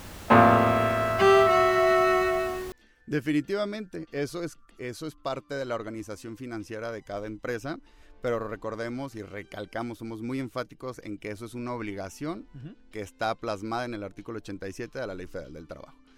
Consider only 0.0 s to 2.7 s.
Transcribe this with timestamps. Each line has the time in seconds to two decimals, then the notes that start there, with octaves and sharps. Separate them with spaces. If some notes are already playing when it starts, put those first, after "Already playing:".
0.30 A1 F2 A#2 E5
1.19 G4
1.50 F#4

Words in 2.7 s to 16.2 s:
Definitivamente, eso es, eso es parte de la organización financiera de cada empresa, pero recordemos y recalcamos, somos muy enfáticos en que eso es una obligación que está plasmada en el artículo 87 de la Ley Federal del Trabajo.